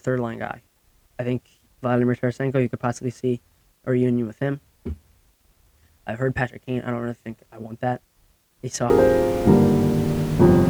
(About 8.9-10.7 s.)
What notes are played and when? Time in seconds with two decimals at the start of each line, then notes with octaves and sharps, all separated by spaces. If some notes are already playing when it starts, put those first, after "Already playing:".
Already playing: G2 F3 C4 F4 G4 G#4 A#4
8.98 C5
9.46 G#1 G2 D3 G3 A#3
10.39 G1 F2 C3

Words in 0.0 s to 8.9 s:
third line guy. I think Vladimir Tarasenko, you could possibly see a reunion with him. I've heard Patrick Kane. I don't really think I want that. You saw